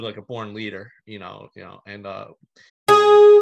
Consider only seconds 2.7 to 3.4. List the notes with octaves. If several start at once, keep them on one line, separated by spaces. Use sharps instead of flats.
G#4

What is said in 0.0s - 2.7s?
like a born leader, you know, you know, and uh,